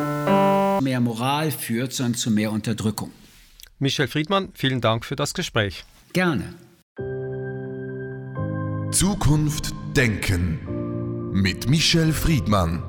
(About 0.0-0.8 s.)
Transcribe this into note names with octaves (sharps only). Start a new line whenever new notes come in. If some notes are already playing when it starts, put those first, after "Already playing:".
Already playing: D3
G3